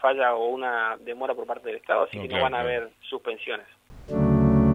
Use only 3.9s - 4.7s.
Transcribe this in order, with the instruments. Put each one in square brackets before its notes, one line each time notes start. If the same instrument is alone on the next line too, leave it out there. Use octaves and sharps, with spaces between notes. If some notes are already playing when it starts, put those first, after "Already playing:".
[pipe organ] D2 C#3 F#3 A3 D4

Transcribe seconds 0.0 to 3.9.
falla o una demora por parte del Estado, así que no van a haber suspensiones.